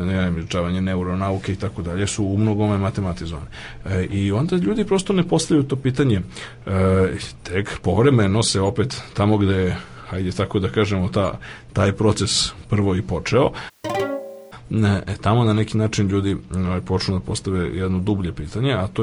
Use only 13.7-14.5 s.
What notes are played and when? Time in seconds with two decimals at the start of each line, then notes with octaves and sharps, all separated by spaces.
13.84 D#4
13.89 F4
13.95 G4
14.00 C#4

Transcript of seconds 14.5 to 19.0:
e, tamo na neki način ljudi ovaj, počnu da postave jedno dublje pitanje, a to